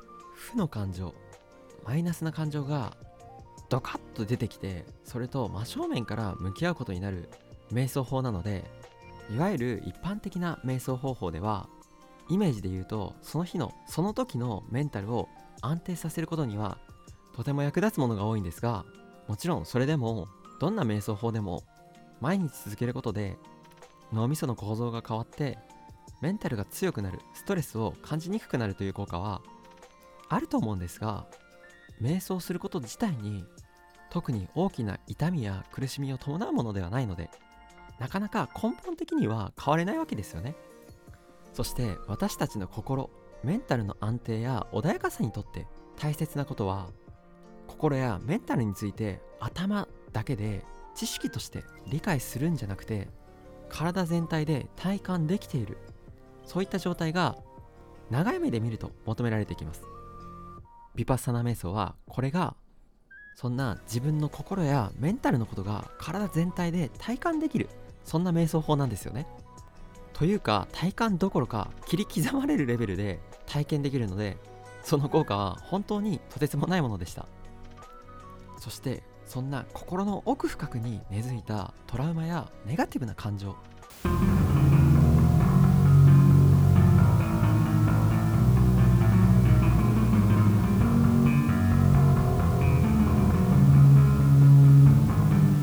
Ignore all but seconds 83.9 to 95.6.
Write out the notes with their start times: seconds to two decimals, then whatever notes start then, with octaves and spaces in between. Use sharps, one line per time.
84.05 E1 F3
84.22 G3
84.28 E1
84.38 D3
84.49 C#3
84.56 D#3
84.72 D#2 E3
84.94 E1
85.17 E1
85.40 F#1 F#3
85.63 F#1
85.85 C#3
86.07 F#2 F3
86.30 F#1
86.52 F#1
86.75 A2 F3
86.97 A1
87.20 A1 E3
87.42 A2 D#3
87.65 A2
87.87 A1
88.10 A2
88.33 B1
88.56 B1
88.77 A2 F3
89.00 A2
89.12 F#3
89.22 B1
89.45 G#2 D#3
89.62 E3
89.68 A#1
89.79 G#3
89.90 A#1
89.96 A3
90.13 G#2 G3
90.30 F3
90.36 G#2
90.46 F#3
90.58 A#1
90.63 G3
90.80 F#1 A#3
91.03 F#1
91.26 D3
91.48 F#2
91.71 F#1
91.94 F#1
92.16 E1
92.38 E1
92.61 C#3
92.83 D2 A3
93.00 G#3
93.06 E1
93.18 G3
93.29 E1
93.34 F#3
93.51 C#3 G3
93.73 D2 G#3
93.95 D2 G#3
94.19 C#3
94.41 C#3
94.63 D2
94.86 G#1 A3
95.08 G#1 G#3
95.31 D3 G3